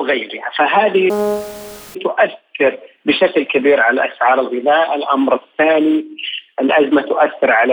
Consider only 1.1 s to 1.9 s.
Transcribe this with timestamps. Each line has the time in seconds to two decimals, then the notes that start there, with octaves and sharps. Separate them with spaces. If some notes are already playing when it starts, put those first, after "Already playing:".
Already playing: G#3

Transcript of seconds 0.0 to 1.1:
غيرها، فهذه